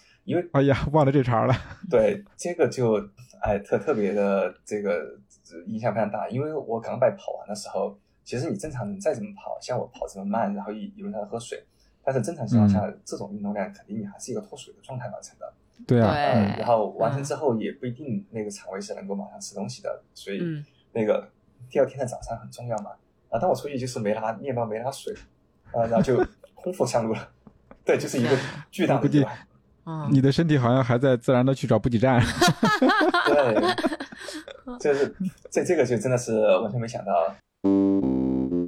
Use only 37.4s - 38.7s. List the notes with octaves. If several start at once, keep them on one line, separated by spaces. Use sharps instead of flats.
G2
C2
F2